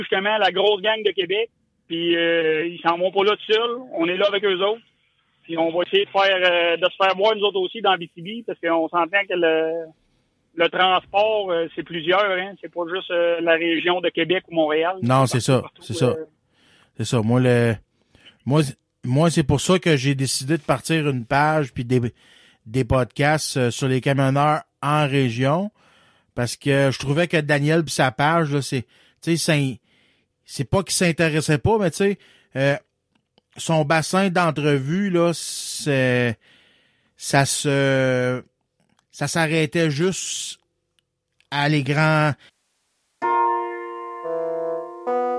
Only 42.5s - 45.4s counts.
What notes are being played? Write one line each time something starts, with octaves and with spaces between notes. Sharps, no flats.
F4 A#4
E3
B3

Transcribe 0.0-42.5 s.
justement la grosse gang de Québec puis euh, ils s'en vont pas là tout seuls. On est là avec eux autres. Puis on va essayer de faire euh, de se faire voir nous autres aussi dans BTB parce qu'on s'entend que le le transport, euh, c'est plusieurs, hein. C'est pas juste euh, la région de Québec ou Montréal. Non, c'est ça, c'est ça. euh, C'est ça. Moi, le, moi, c'est- moi, c'est pour ça que j'ai décidé de partir une page puis des, des podcasts euh, sur les camionneurs en région. Parce que je trouvais que Daniel pis sa page, là, c'est, tu sais, c'est, c'est pas qu'il s'intéressait pas, mais tu sais, euh, son bassin d'entrevue, là, c'est, ça se, ça s'arrêtait juste à les grands